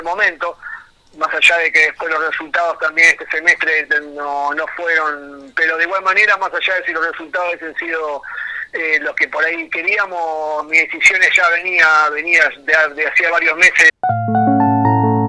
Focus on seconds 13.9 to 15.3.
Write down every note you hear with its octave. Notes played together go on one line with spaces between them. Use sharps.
F#5
A2 F5
A3
F#5
C#4
A5
A2
A2 A#5
A3